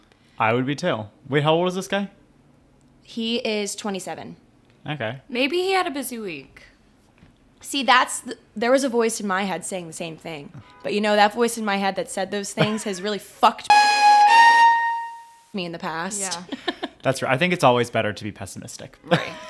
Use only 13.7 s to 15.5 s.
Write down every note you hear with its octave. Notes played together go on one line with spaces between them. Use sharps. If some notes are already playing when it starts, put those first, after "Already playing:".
Already playing: G#5
A#5